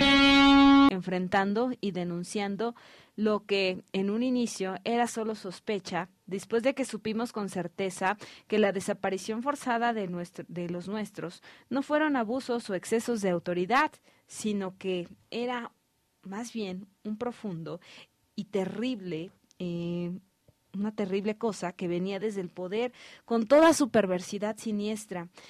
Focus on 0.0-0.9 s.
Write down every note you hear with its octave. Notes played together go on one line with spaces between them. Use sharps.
C#4